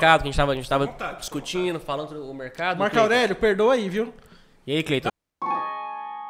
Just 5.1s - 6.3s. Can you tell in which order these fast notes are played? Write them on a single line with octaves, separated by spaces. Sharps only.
C#6 A5 G#5 D#5